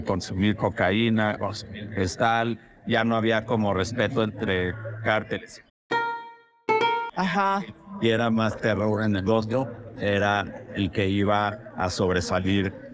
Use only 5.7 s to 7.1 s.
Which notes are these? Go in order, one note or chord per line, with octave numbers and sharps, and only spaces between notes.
A#4
A4
A#4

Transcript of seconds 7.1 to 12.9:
Ajá. Y era más terror en el negocio, era el que iba a sobresalir